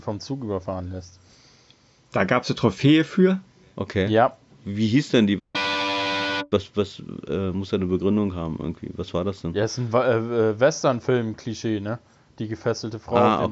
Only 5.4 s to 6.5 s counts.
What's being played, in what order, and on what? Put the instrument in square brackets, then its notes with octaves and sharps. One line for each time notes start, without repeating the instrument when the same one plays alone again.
[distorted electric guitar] D4 B4